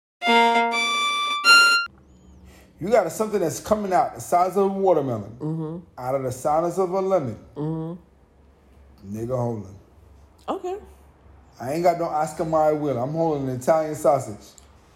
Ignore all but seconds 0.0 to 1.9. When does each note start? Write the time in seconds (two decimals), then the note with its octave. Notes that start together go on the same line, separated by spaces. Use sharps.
0.23 A#3 F5
0.73 D6
1.45 F6